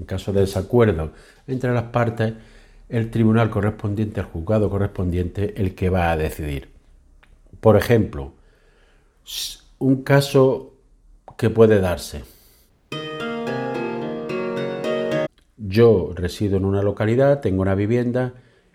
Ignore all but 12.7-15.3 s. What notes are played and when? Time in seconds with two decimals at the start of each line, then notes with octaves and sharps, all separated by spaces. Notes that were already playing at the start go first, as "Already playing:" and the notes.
12.92 D#3 D#5
13.20 A#3 F5
13.47 C3 G#5
13.74 F3 A#3
14.01 D#3
14.29 F#3 A#3
14.56 C#3 F#5
14.84 F#3 A#3 D#5
15.11 D#3 C#5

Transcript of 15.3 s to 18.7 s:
Yo resido en una localidad, tengo una vivienda,